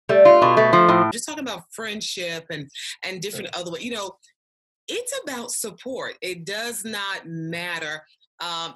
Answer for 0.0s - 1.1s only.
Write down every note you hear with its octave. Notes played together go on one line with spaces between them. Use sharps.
G3 A3
F4
B2
A3
F3
A2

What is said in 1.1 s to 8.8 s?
just talking about friendship and and different right. other ways you know, it's about support. It does not matter. Um,